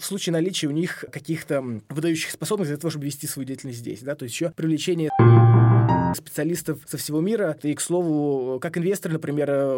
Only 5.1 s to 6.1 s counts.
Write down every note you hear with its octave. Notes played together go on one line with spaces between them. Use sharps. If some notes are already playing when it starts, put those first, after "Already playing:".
Already playing: G5
A#2
A#2
C2
C2
F2 A#5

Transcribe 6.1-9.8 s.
специалистов со всего мира, и, к слову, как инвесторы, например,